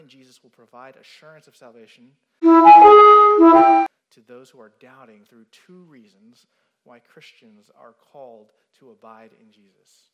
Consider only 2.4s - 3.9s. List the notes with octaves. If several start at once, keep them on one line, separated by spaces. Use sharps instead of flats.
E4
G#5
G#4
E4
G5